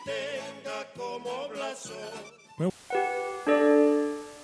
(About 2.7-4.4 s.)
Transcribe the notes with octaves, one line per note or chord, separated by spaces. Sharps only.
G4 B4 F#5
D4 A4 D5